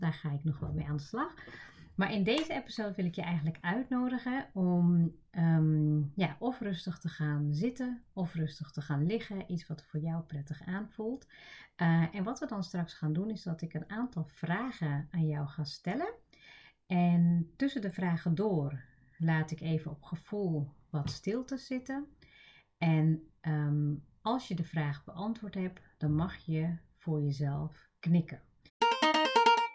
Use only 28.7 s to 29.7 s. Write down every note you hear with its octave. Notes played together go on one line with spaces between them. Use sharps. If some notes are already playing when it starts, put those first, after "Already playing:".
A#4
C5
D#4 D#5
D#4 D#5
C5
A#4
A#4
A#4